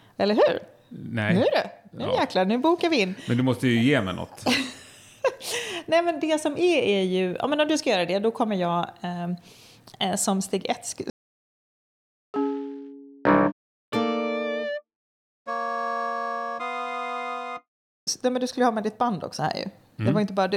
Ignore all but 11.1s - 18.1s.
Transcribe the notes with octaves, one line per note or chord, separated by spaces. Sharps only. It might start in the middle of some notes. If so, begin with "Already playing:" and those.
C#4 G#4
B1 D#3 E3 G3 D4
A#3 D#4 A4 D5
A#3 C#5
B3 F5 C6 D#6